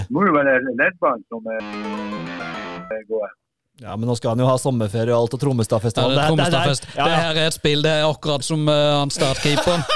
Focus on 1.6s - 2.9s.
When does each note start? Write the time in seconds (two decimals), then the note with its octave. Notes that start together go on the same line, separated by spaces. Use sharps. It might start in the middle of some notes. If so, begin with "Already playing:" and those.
Already playing: G#2
1.73 G#4
1.84 A4
1.93 C5
1.97 B4
2.12 E2 C5
2.26 F2 D5
2.40 E2 F5
2.54 G#2 E5
2.64 F2